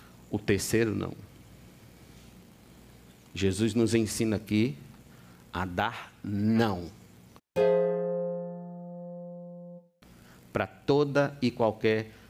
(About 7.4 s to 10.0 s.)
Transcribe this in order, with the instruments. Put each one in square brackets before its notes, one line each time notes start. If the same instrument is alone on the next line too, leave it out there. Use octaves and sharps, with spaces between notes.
[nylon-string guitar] F3 G#4 C5 E5